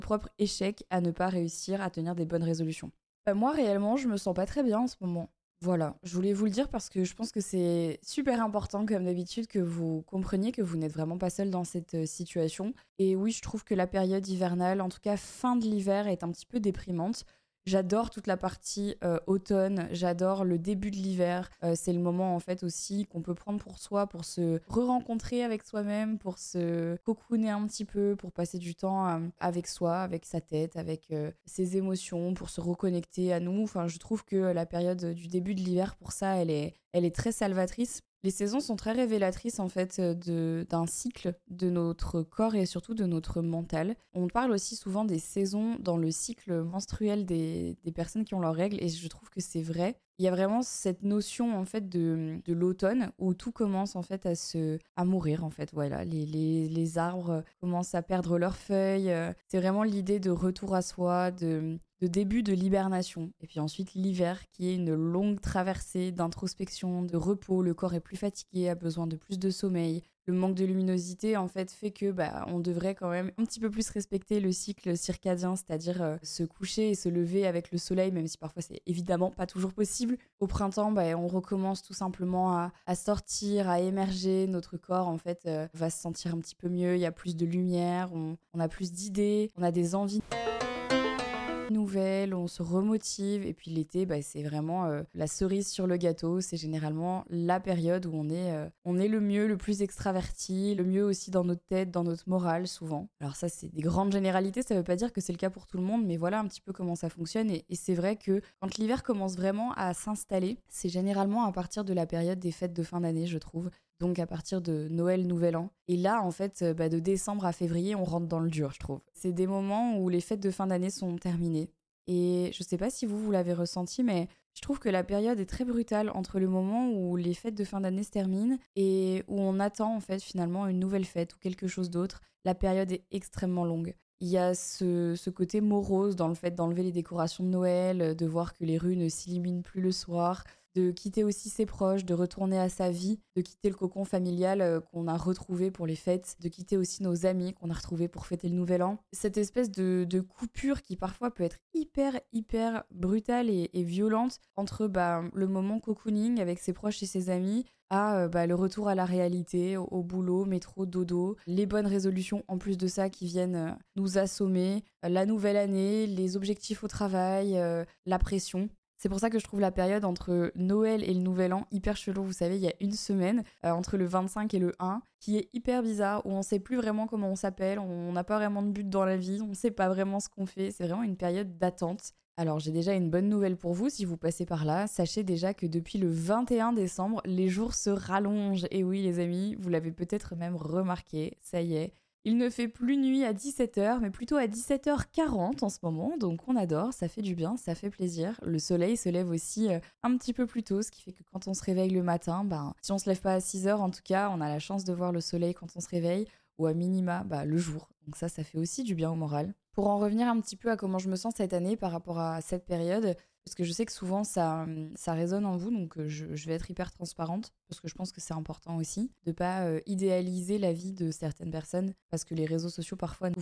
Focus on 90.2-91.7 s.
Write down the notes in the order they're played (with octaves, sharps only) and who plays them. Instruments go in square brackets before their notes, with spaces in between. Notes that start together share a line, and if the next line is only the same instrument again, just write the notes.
[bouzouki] A#3 [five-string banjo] C4
[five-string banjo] A4
[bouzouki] B3 [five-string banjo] C4
[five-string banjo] E4
[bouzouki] C4 [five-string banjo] E4
[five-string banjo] A4
[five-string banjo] A3 [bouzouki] B3
[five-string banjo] A3
E4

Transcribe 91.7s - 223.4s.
nouvelles, on se remotive. Et puis l'été, bah, c'est vraiment euh, la cerise sur le gâteau. C'est généralement la période où on est on est le mieux, le plus extraverti, le mieux aussi dans notre tête, dans notre morale souvent. Alors ça, c'est des grandes généralités, ça veut pas dire que c'est le cas pour tout le monde, mais voilà un petit peu comment ça fonctionne. Et, c'est vrai que quand l'hiver commence vraiment à s'installer, c'est généralement à partir de la période des fêtes de fin d'année, je trouve. Donc à partir de Noël, Nouvel An. Et là, en fait, euh, bah, de décembre à février, on rentre dans le dur, je trouve. C'est des moments où les fêtes de fin d'année sont terminées. Et je sais pas si vous, vous l'avez ressenti, mais je trouve que la période est très brutale entre le moment où les fêtes de fin d'année se terminent et où on attend en fait finalement une nouvelle fête ou quelque chose d'autre. La période est extrêmement longue. Il y a ce, ce côté morose dans le fait d'enlever les décorations de Noël, de voir que les rues ne s'illuminent plus le soir, de quitter aussi ses proches, de retourner à sa vie, de quitter le cocon familial euh, qu'on a retrouvé pour les fêtes, de quitter aussi nos amis qu'on a retrouvés pour fêter le nouvel an. Cette espèce de, coupure qui parfois peut être hyper, hyper brutale et, violente entre bah, le moment cocooning avec ses proches et ses amis à euh, bah, le retour à la réalité, au, boulot, métro, dodo, les bonnes résolutions en plus de ça qui viennent euh, nous assommer, la nouvelle année, les objectifs au travail, la pression. C'est pour ça que je trouve la période entre Noël et le Nouvel An hyper chelou. Vous savez, il y a une semaine euh, entre le 25 et le 1 qui est hyper bizarre où on sait plus vraiment comment on s'appelle, on n'a pas vraiment de but dans la vie, on ne sait pas vraiment ce qu'on fait. C'est vraiment une période d'attente. Alors j'ai déjà une bonne nouvelle pour vous si vous passez par là. Sachez déjà que depuis le 21 décembre, les jours se rallongent. Et oui les amis, vous l'avez peut-être même remarqué, ça y est, il ne fait plus nuit à 17h, mais plutôt à 17h40 en ce moment, donc on adore, ça fait du bien, ça fait plaisir. Le soleil se lève aussi euh, un petit peu plus tôt, ce qui fait que quand on se réveille le matin, ben, si on se lève pas à 6h, en tout cas, on a la chance de voir le soleil quand on se réveille, ou à minima, bah, le jour. Donc ça, ça fait aussi du bien au moral. Pour en revenir un petit peu à comment je me sens cette année par rapport à cette période, parce que je sais que souvent ça, ça résonne en vous, donc euh, je, vais être hyper transparente, parce que je pense que c'est important aussi, de pas euh, idéaliser la vie de certaines personnes, parce que les réseaux sociaux parfois nous